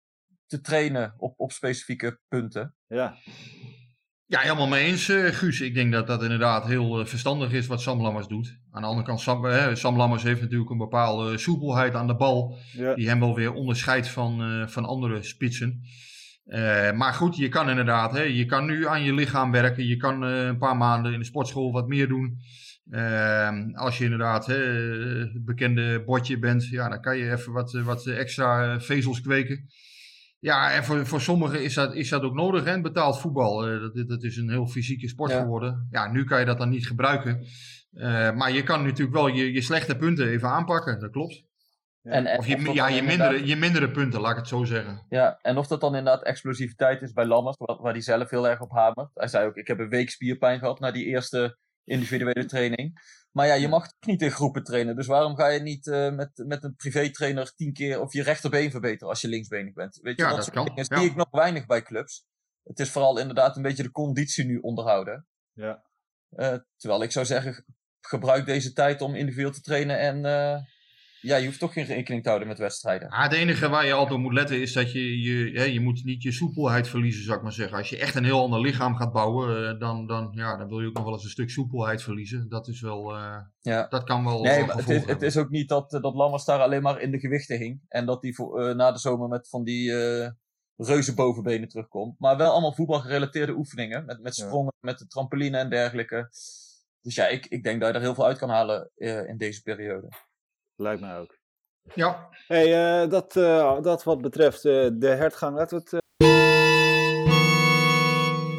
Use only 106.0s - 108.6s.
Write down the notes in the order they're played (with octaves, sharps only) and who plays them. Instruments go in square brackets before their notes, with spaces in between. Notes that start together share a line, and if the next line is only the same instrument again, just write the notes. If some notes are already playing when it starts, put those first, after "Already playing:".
[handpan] D#3 E4 A#4 [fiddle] A5 B5
[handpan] D#3 F3 [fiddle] B3 C#6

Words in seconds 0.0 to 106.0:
te trainen op, op specifieke punten? Ja. Ja, helemaal mee eens, eh, Guus. Ik denk dat dat inderdaad heel eh, verstandig is wat Sam Lammers doet. Aan de andere kant, Sam, eh, Sam Lammers heeft natuurlijk een bepaalde soepelheid aan de bal. Ja. Die hem wel weer onderscheidt van, eh, van andere spitsen. Eh, maar goed, je kan inderdaad, hè, je kan nu aan je lichaam werken. Je kan eh, een paar maanden in de sportschool wat meer doen. Eh, als je inderdaad hè, het bekende bordje bent, ja, dan kan je even wat, wat extra vezels kweken. Ja, en voor, voor sommigen is dat, is dat ook nodig, hè? betaald voetbal. Eh, dat, dat is een heel fysieke sport Ja. geworden. Ja, nu kan je dat dan niet gebruiken. Eh, maar je kan natuurlijk wel je, je slechte punten even aanpakken, dat klopt. En, en Of je, ja, je, inderdaad- mindere, je mindere punten, laat ik het zo zeggen. Ja, en of dat dan inderdaad explosiviteit is bij Lammers, waar, waar hij zelf heel erg op hamert. Hij zei ook, ik heb een week spierpijn gehad na die eerste individuele training. Maar ja, je mag toch niet in groepen trainen. Dus waarom ga je niet eh, met, met een privétrainer tien keer of je rechterbeen verbeteren als je linksbenig bent? Weet je, Ja, dat, dat kan, ja. zie ik nog weinig bij clubs. Het is vooral inderdaad een beetje de conditie nu onderhouden. Ja. Eh, terwijl ik zou zeggen, gebruik deze tijd om individueel te trainen en eh, ja, je hoeft toch geen rekening te houden met wedstrijden. Ah, het enige waar je altijd op moet letten is dat je, je, hè, je moet niet je soepelheid verliezen, zou ik maar zeggen. Als je echt een heel ander lichaam gaat bouwen, eh, dan, dan, ja, dan wil je ook nog wel eens een stuk soepelheid verliezen. Dat is wel, eh, Ja. dat kan wel Nee, maar het is, het is ook niet dat, eh, dat Lammers daar alleen maar in de gewichten hing. En dat hij voor, na de zomer met van die eh reuze bovenbenen terugkomt. Maar wel allemaal voetbalgerelateerde oefeningen. Met, met Ja. sprongen, met de trampoline en dergelijke. Dus ja, ik, ik denk dat je er heel veel uit kan halen eh, in deze periode. Lijkt mij ook. Ja, Hey, eh, dat, eh, dat wat betreft eh, de hertgang, laten we het, eh,